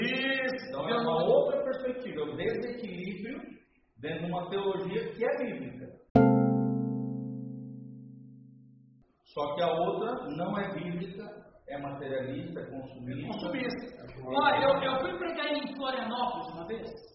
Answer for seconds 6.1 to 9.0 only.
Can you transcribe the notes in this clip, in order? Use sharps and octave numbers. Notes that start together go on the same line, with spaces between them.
C3 G#3 A#3 C4 A4 F5